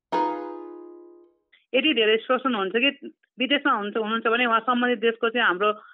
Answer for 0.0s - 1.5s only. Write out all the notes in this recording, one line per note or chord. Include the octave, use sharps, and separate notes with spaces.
D#4 F4 G#4 B4